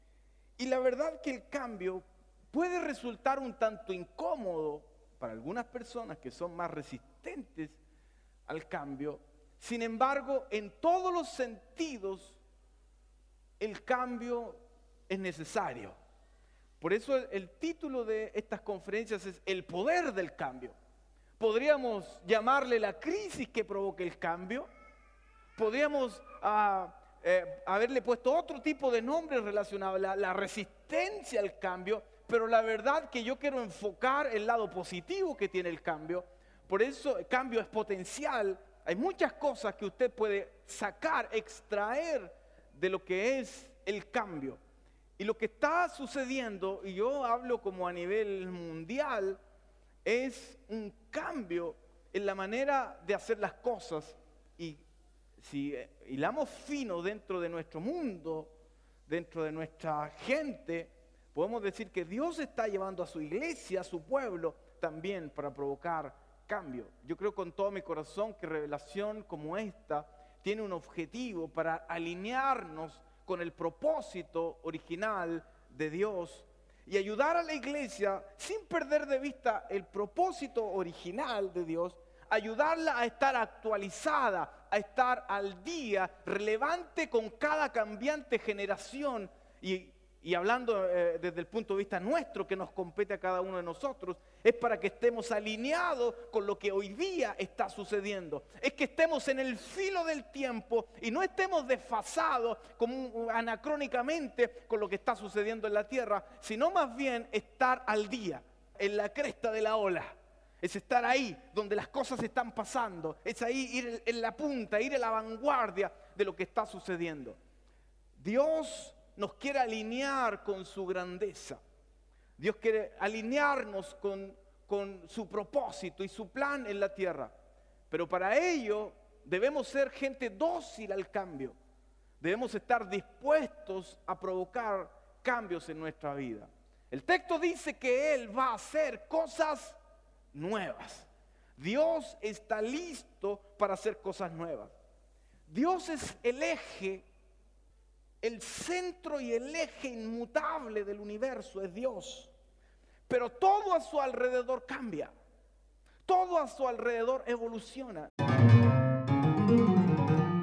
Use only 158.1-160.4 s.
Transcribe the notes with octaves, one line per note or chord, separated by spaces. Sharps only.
C#3
C3
A#2
A#2
C3
C#3
D#3
G#3
A#3
G#3
F#3
F3
D#3
C#3
D#3
F3